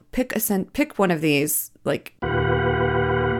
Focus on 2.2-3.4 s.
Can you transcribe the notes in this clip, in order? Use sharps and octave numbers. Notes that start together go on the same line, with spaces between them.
D#2 A#2 F4 G4 B4 F#5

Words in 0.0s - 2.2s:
pick a sent pick one of these like